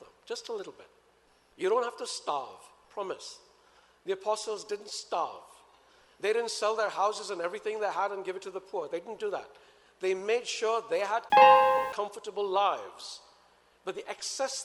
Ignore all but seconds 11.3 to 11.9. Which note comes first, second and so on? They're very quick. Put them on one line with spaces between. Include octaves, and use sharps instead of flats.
G#5 C5 A#5